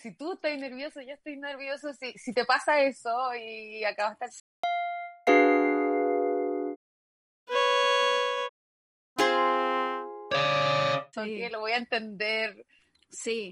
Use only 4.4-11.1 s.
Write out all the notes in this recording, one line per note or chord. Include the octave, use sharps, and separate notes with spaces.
F5
D4 F#4 G#4 B4 F5 C7
B4 C#5
C4 F4 G#4 C5
C#5 D5 F5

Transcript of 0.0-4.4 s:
Si tú estás nervioso, yo estoy nervioso. Si, si te pasa eso y acabaste el Sí.